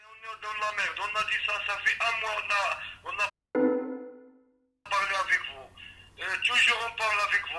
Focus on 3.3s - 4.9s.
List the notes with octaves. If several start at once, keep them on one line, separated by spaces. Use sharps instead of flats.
B3 C4 D#4 A4 B4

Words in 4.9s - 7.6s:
parlé avec vous. Toujours on parle avec vous.